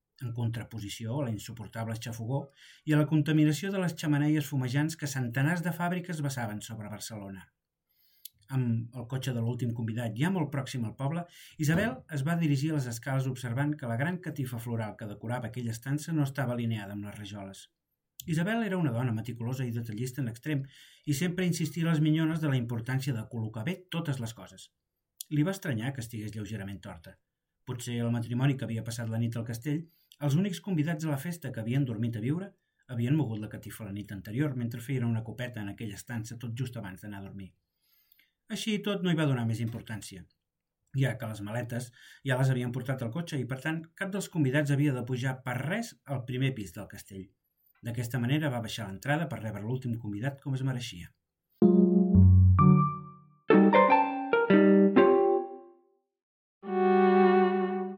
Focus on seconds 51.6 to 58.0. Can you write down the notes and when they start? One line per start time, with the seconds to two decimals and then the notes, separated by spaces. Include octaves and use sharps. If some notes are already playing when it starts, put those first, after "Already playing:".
51.62 F#3 G#3 F4
52.15 F#2
52.59 D3 F#3 D6
53.50 G3 D#4 F#4 A4
53.73 B4 C5 D5 A#5
53.88 C#4 G5 A5
54.33 A#4
54.50 G3 D#4
54.96 C4 F4 G4 C#5
56.68 G3 F#4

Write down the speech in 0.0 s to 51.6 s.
en contraposició a la insuportable xafogó i a la contaminació de les xamaneies fumejants que centenars de fàbriques vessaven sobre Barcelona. Amb el cotxe de l'últim convidat ja molt pròxim al poble, Isabel es va dirigir a les escales observant que la gran catifa floral que decorava aquella estança no estava alineada amb les rajoles. Isabel era una dona meticulosa i detallista en l'extrem i sempre insistia a les minyones de la importància de col·locar bé totes les coses. Li va estranyar que estigués lleugerament torta. Potser el matrimoni que havia passat la nit al castell, els únics convidats a la festa que havien dormit a viure, havien mogut la catifa la nit anterior mentre feien una copeta en aquella estança tot just abans d'anar a dormir. Així i tot no hi va donar més importància, ja que les maletes ja les havien portat al cotxe i, per tant, cap dels convidats havia de pujar per res al primer pis del castell. D'aquesta manera va baixar l'entrada per rebre l'últim convidat com es mereixia.